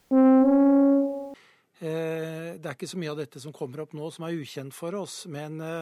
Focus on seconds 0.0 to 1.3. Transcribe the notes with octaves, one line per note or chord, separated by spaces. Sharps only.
C4
C#4